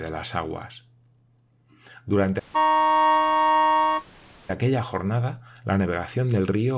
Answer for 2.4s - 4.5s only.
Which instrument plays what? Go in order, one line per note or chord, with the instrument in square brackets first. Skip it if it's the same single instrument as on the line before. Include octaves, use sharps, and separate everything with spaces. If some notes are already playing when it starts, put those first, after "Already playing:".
[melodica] D#4 A#5 C#6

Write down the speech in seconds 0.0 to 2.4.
de las aguas. Durante